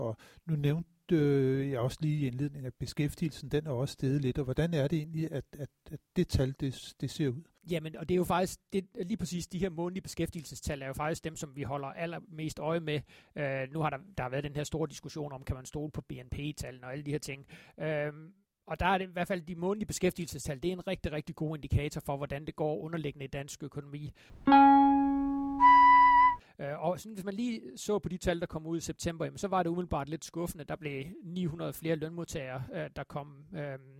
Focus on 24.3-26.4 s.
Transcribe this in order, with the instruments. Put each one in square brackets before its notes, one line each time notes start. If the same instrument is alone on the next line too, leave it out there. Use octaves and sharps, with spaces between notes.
[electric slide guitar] C#4 G#5
[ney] B5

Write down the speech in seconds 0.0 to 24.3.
Og nu nævnte øh, jeg også lige i indledningen, at beskæftigelsen den er også steget lidt, og hvordan er det egentlig, at, at, at det tal, det, det ser ud? Jamen, og det er jo faktisk, det, lige præcis de her månedlige beskæftigelsestal er jo faktisk dem, som vi holder allermest øje med. Øh, nu har der, der har været den her store diskussion om, kan man stole på BNP-tallene og alle de her ting. Øh, og der er det i hvert fald de månedlige beskæftigelsestal, det er en rigtig, rigtig god indikator for, hvordan det går underliggende i dansk økonomi.